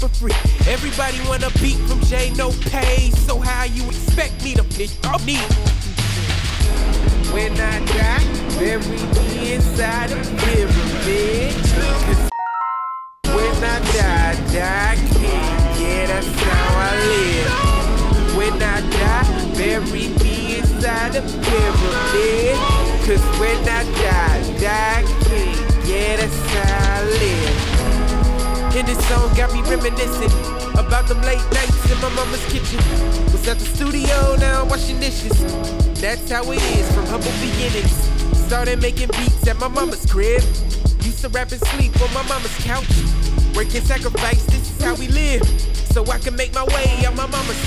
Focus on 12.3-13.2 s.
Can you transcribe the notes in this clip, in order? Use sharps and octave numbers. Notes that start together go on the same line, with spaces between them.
A#5
F#5
F6
E6
C6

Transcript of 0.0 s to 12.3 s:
for free. Everybody want a beat from Jay, no pay. So how you expect me to pick up me? When I die, bury me inside a pyramid. Cause